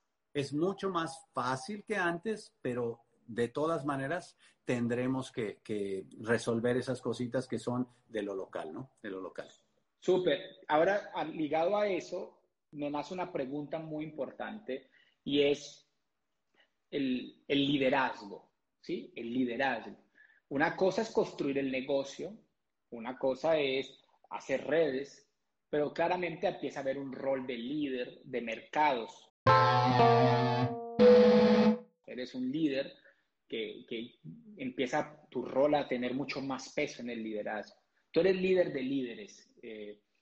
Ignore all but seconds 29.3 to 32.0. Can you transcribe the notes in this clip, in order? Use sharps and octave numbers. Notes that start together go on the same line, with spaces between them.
B2 A4 C5
A#3
G#3 A3 B4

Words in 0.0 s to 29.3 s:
es mucho más fácil que antes, pero de todas maneras tendremos que, que resolver esas cositas que son de lo local, ¿no? De lo local. Súper. Ahora, ligado a eso, me nace una pregunta muy importante y es el, liderazgo, ¿sí? El liderazgo. Una cosa es construir el negocio, una cosa es hacer redes, pero claramente empieza a haber un rol de líder de mercados.